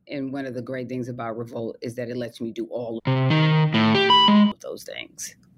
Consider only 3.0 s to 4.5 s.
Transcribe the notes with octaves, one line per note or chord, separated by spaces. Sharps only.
C3
D#3
A2
G4
B5
G#3